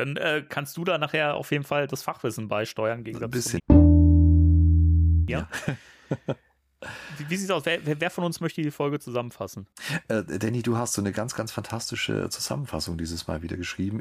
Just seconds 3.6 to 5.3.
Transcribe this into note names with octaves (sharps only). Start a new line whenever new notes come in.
E2 D4